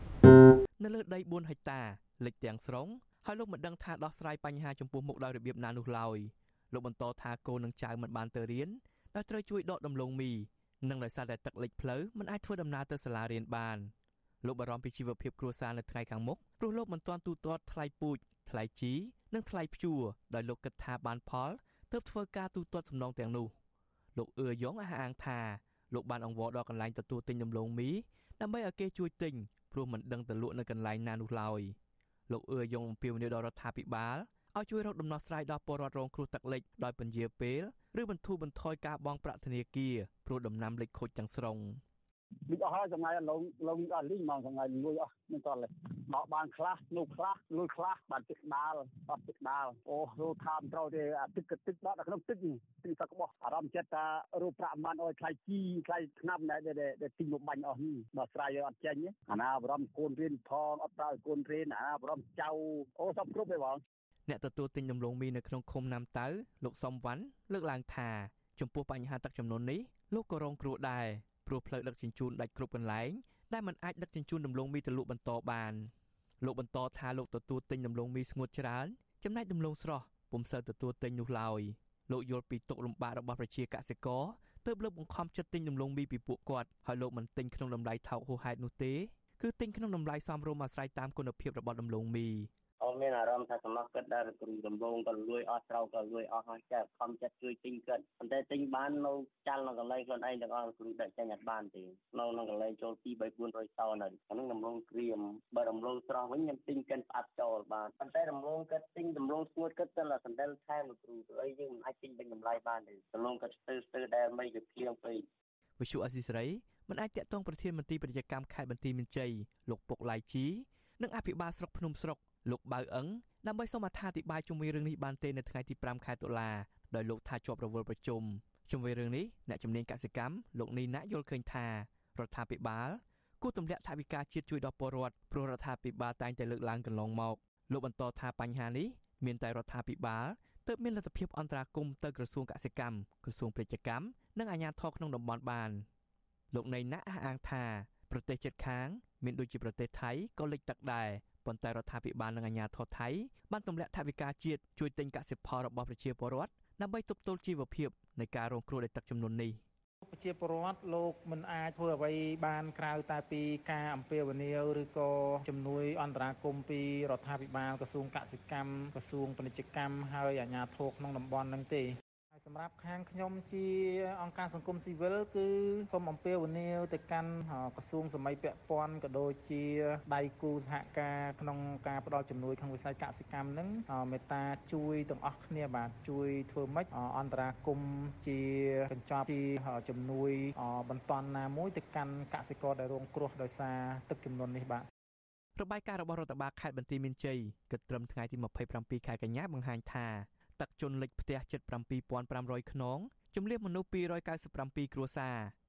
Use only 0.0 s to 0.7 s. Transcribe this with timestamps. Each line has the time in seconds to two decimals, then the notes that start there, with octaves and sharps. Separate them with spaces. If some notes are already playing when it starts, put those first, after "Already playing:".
0.24 C3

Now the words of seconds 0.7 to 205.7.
នៅលើដី4ហិកតា លិចទាំងស្រុងហើយលោកមិនដឹងថាដោះស្រាយបញ្ហាចំពោះមុខដោយរបៀបណានោះឡើយលោកបន្តថាកូននឹងចៅមិនបានទៅរៀនដោយត្រូវជួយដកដំឡូងមីនិងដោយសារតែទឹកលិចផ្លូវមិនអាចធ្វើដំណើរទៅសាលារៀនបានលោកបារម្ភពីជីវភាពគ្រួសារនៅថ្ងៃខាងមុខព្រោះលោកមិនទាន់ទូទាត់ថ្លៃពូជថ្លៃជីនិងថ្លៃភ្ជួរដោយលោកគិតថាបានផលទើបធ្វើការទូទាត់សំណងទាំងនោះលោកអឿយ៉ងអះអាងថាលោកបានអង្វរដល់កន្លែងទទួលទិញដំឡូងមីដើម្បីឲ្យគេជួយទិញព្រោះមិនដឹងទៅលក់នៅកន្លែងណានោះឡើយលោកអឿយ៉ងអំពាវនាវដល់រដ្ឋាភិបាលឲ្យជួយរកដំណោះស្រាយដល់ពលរដ្ឋរងគ្រោះទឹកលិចដោយពន្យាពេលឬបន្ធូរបន្ថយការបង់ប្រាក់ធនាគារព្រោះដំណាំលិចខូចទាំងស្រុង។លិចអស់ហើយថ្ងៃឡងឡងអស់លីងមកថ្ងៃលួយអស់មិនតលេបោកបានខ្លះនោះខ្លះលួយខ្លះបានទឹកដាលអត់ទឹកដាលអូរូថាមត្រូវទេអាទឹកទឹកដកនៅក្នុងទឹកទឹកទឹកបោះអារម្មណ៍ចិត្តថារូបប្រាក់មិនអោយថ្លៃជីថ្លៃឆ្នាំដែលដែលទិញមកបាញ់អស់នេះបើស្រ័យឲ្យអត់ចេញអាណាបរំកូនរៀនផងអត់ប្រើកូនរៀនអាណាបរំចៅអូសពគ្រប់ទេបងអ្នកទទួលទិញដំឡូងមីនៅក្នុងឃុំណាំតៅលោកសំវ៉ាន់លើកឡើងថាចំពោះបញ្ហាទឹកចំនួននេះលោកក៏រងគ្រោះដែរព្រោះផ្លូវដឹកជញ្ជូនដាច់គ្រប់កន្លែងដែលមិនអាចដឹកជញ្ជូនដំឡូងមីទៅលក់បន្តបានលោកបន្តថាលោកទទួលទិញដំឡូងមីស្ងួតច្រើនចំណែកដំឡូងស្រស់ពុំសូវទទួលទិញនោះឡើយលោកយល់ពីទុកលំបាករបស់ប្រជាកសិករទើបលោកបង្ខំចិត្តទិញដំឡូងមីពីពួកគាត់ហើយលោកមិនទិញក្នុងតម្លៃថោកហួសហេតុនោះទេគឺទិញក្នុងតម្លៃសមរម្យអាស្រ័យតាមគុណភាពរបស់ដំឡូងមីអូមានអារម្មណ៍ថាសម្រាប់គិតដែលគ្រូដំបងក៏លួយអស់ត្រូវក៏លួយអស់ហើយចាខំចិត្តជួយទិញគិតប៉ុន្តែទិញបាននៅចាល់នៅកន្លែងខ្លួនឯងទាំងអស់គ្រូដាក់ចាញ់អត់បានទេ នៅក្នុងកន្លែងចូល2 3 400តោនៅអានឹងដំឡូងក្រៀម បើដំឡូងស្រស់វិញខ្ញុំទិញកិនផ្អាប់ចូលបានប៉ុន្តែដំឡូងគិតទិញដំឡូងស្ងួតគិតទៅតែសណ្ដិលថែមគ្រូទៅអីយើងមិនអាចទិញពេញតម្លៃបានទេដំឡូងគិតស្ទើស្ទើដែលមិនវាភ្លៀងពេកវិសុអស៊ីសេរីមិនអាចតាក់ទងប្រធានមន្ត្រីពាណិជ្ជកម្មខេត្តបន្ទាយមានជ័យលោកពុកឡៃជីនិងអភិបាលស្រុកភ្នំស្រុកលោកបៅអឹង ដើម្បីសូមអត្ថាធិប្បាយជុំវិញរឿងនេះបានទេនៅថ្ងៃទី5ខែតុលា ដោយលោកថាជាប់រវល់ប្រជុំជុំវិញរឿងនេះអ្នកជំនាញកសិកម្មលោកនីណាក់យល់ឃើញថារដ្ឋាភិបាលគួរទម្លាក់ថវិកាជាតិជួយដល់ពលរដ្ឋព្រោះរដ្ឋាភិបាលតែងតែលើកឡើងកន្លងមកលោកបន្តថាបញ្ហានេះមានតែរដ្ឋាភិបាលទើបមានលទ្ធភាពអន្តរាគមន៍ទៅក្រសួងកសិកម្មក្រសួងពាណិជ្ជកម្មនិងអាជ្ញាធរក្នុងតំបន់បានលោកណៃណាក់អះអាងថាប្រទេសជិតខាងមានដូចជាប្រទេសថៃក៏លិចទឹកដែរប៉ុន្តែរដ្ឋាភិបាលនិងអាជ្ញាធរថៃបានទម្លាក់ថវិកាជាតិជួយទិញកសិផលរបស់ប្រជាពលរដ្ឋដើម្បីទប់ទល់ជីវភាពនៃការរងគ្រោះដោយទឹកជំនន់នេះប្រជាពលរដ្ឋលោកមិនអាចធ្វើអ្វីបានក្រៅតែពីការអំពាវនាវឬក៏ជំនួយអន្តរាគមពីរដ្ឋាភិបាលក្រសួងកសិកម្មក្រសួងពាណិជ្ជកម្មហើយអាជ្ញាធរក្នុងតំបន់នឹងទេហើយសម្រាប់ខាងខ្ញុំជាអង្គការសង្គមស៊ីវិលគឺសូមអំពាវនាវទៅកាន់ក្រសួងសម័យពាក់ព័ន្ធក៏ដូចជាដៃគូសហការក្នុងការផ្តល់ជំនួយក្នុងវិស័យកសិកម្មនឹងមេត្តាជួយទាំងអស់គ្នាបាទជួយធ្វើម៉េចអន្តរាគមជាកញ្ចប់ជាជំនួយបន្តណាមួយទៅកាន់កសិករដែលរងគ្រោះដោយសារទឹកជំនន់នេះបាទរបាយការណ៍របស់រដ្ឋបាលខេត្តបន្ទាយមានជ័យគិតត្រឹមថ្ងៃទី 27ខែកញ្ញាបង្ហាញថា ទឹកជន់លិចផ្ទះជិត 7500ខ្នង ជំនៀមនុស្ស 297គ្រួសារ